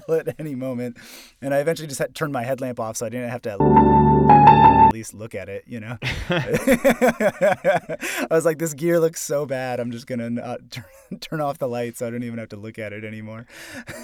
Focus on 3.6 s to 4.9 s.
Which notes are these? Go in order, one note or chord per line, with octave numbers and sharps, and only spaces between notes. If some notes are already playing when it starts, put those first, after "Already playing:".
Already playing: D2 D3 G3 C4 A5
A5
G#5
A5
A5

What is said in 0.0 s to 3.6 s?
at any moment. And I eventually just had turned my headlamp off so I didn't have to at